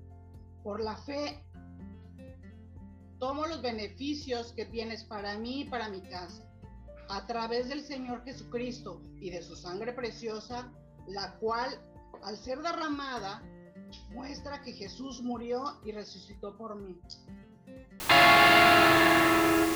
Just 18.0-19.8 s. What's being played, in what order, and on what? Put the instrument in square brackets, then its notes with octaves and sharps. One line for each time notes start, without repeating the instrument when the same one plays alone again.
[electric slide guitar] E4 F4 G#4 C#5 F5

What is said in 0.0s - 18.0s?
Por la fe, tomo los beneficios que tienes para mí y para mi casa. a través del Señor Jesucristo y de su sangre preciosa, la cual, al ser derramada, muestra que Jesús murió y resucitó por mí,